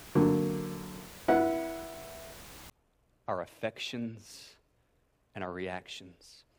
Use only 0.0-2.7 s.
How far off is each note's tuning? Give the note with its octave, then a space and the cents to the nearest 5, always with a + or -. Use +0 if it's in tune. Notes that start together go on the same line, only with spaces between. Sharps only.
D3 +0 F#3 +0 A#3 -5
E4 +0 B4 -30 F#5 +0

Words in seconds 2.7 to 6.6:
our affections, and our reactions.